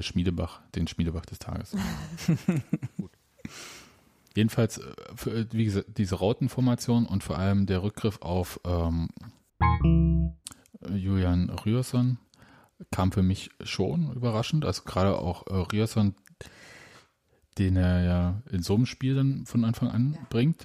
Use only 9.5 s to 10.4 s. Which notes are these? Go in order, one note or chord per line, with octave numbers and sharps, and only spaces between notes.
E2 A#2 G#5 A#5 C6 C#7
C#2 E3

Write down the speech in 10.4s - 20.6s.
Julian Ryerson kam für mich schon überraschend. Also gerade auch äh, Riasson, den er ja in so einem Spiel dann von Anfang an ja. bringt.